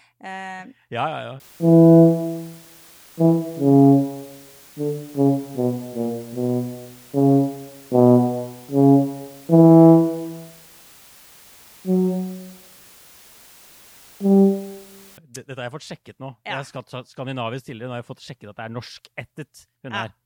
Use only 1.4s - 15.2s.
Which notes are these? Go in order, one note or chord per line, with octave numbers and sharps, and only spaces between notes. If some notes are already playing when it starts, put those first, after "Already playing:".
E3
E3
C#3
D3
C#3
B2
A#2
B2
C#3
B2
C#3
E3
F#3
G3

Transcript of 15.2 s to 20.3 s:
Dette har jeg fått sjekket nå. Ja. Jeg har skandinavisk tidligere. Nå har jeg fått sjekket at det er norskættet hun er.